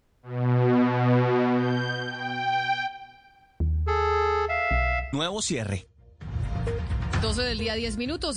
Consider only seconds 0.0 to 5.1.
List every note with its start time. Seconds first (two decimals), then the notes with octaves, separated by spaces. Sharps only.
0.23 B2
1.54 G6
2.07 G5
3.60 D#2
3.87 G#4 A4
4.49 E5 F5
4.71 B1